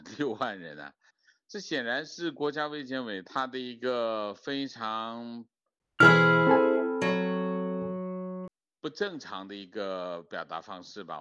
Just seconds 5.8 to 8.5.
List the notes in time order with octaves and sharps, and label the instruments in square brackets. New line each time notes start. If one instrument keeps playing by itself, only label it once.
[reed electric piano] B2 E3 [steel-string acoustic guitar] E4 G#4 C5 [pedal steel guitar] B5 F6
[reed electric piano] C4 A4 G#5
[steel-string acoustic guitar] F#3